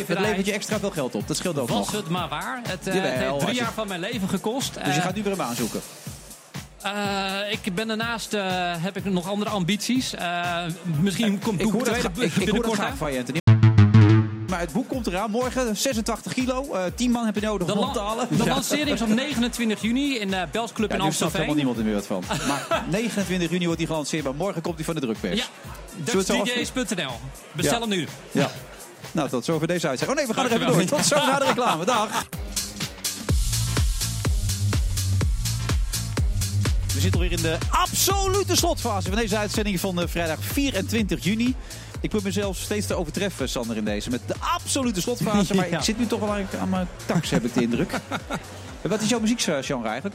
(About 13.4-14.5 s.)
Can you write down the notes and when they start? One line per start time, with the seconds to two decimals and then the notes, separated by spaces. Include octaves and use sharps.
13.47 A2
13.63 A2
13.78 G#2
13.94 A2
14.01 G#2
14.09 A2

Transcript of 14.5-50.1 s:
Maar het boek komt eraan. Morgen 86 kilo. eh 10 man heb je nodig De, om op te halen. de Ja. lancering is op 29 juni in de Bels Club Ja, in nu snapt helemaal niemand er meer wat van. Maar 29 juni wordt hij gelanceerd. Maar morgen komt hij van de drukpers. Ja, DutsDJ's.nl. Bestel Ja. hem nu. Ja. Nou, tot zover deze uitzending. Oh nee, we gaan er even door. Tot zo na de reclame. Dag. We zitten alweer in de absolute slotfase van deze uitzending van eh, vrijdag 24 juni. Ik probeer mezelf steeds te overtreffen, Sander, in deze. Met de absolute slotfase. Maar Ja. ik zit nu toch wel aan, mijn tax, heb ik de indruk. Wat is jouw muziekgenre eigenlijk?